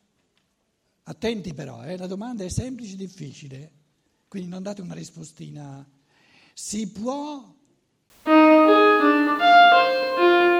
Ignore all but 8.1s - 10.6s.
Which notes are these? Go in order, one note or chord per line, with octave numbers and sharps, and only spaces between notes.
D#4
G#4
D4
F5
C5
F4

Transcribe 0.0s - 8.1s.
Attenti però, eh, la domanda è semplice e difficile, quindi non date una rispostina. Si può